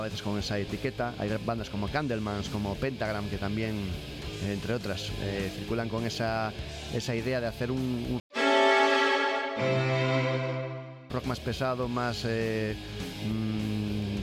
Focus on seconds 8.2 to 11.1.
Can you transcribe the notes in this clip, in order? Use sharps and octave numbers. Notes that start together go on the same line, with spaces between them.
C4 C#4 G4 A4 D5 E5
C3 E4 C5